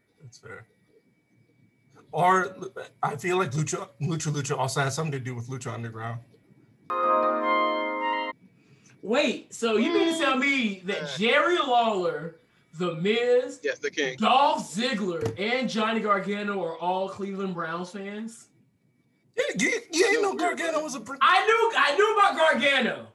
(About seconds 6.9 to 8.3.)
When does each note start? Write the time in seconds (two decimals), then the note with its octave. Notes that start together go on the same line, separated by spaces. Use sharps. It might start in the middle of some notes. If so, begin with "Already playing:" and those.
Already playing: C4 F4 G#4 A#4 D#6
7.03 A#3 D#4
7.22 C4 F4
7.41 C6
8.00 A#5
8.13 C6